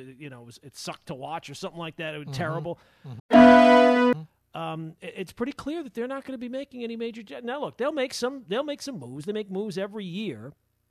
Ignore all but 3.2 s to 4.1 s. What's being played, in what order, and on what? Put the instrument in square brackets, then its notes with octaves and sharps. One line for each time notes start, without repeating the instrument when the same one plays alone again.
[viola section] B3 B4 [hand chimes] D4 E5 F5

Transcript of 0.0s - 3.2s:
It, you know, it, was, it sucked to watch or something like that. It was terrible.